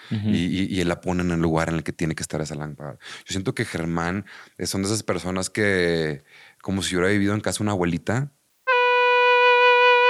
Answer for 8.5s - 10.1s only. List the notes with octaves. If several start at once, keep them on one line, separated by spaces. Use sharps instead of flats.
C5
B4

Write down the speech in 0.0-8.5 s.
y, y- y él la pone en el lugar en el que tiene que estar esa lámpara. Yo siento que Germán es- son de esas personas que, como si hubiera vivido en casa una abuelita,